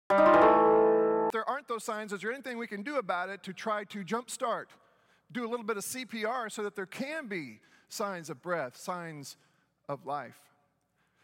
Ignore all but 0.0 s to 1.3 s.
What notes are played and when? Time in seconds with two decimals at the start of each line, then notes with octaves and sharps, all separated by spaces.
0.10 G3
0.18 D#4
0.26 F4
0.34 E3
0.42 A3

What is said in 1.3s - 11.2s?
there aren't those signs, is there anything we can do about it to try to jumpstart, do a little bit of CPR so that there can be signs of breath, signs of life?